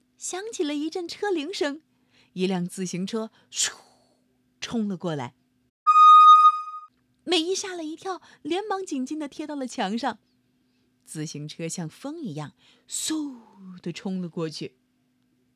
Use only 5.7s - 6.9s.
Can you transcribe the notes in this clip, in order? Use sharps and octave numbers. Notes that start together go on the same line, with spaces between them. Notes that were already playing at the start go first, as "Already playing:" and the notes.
D#6